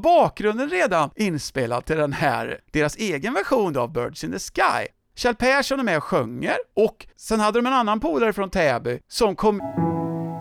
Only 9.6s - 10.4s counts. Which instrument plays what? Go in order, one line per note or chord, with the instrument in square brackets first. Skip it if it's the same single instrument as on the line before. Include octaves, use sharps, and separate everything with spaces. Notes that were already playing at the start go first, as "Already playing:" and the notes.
Already playing: [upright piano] E5 F#5 G#5 A#5
[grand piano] E3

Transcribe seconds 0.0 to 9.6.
bakgrunden redan inspelad till den här, deras egen version då av Birds in the Sky. Kjell Persson är med och sjunger, och sen hade de en annan polare från Täby som kom